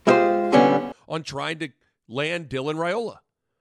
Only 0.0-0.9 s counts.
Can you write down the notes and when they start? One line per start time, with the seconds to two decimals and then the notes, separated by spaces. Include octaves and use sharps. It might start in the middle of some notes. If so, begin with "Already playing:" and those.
0.07 G#3 E4 F4 G4 C5
0.52 A#2 D3 G3 B3 C#4